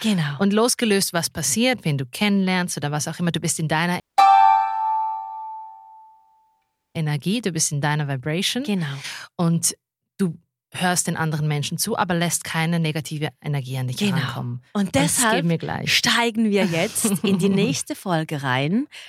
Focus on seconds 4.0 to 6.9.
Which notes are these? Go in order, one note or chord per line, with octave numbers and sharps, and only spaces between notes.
G5 A5 D6 E6